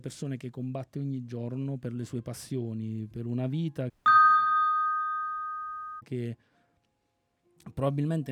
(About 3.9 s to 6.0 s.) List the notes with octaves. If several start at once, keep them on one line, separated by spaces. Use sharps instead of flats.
D#6 G6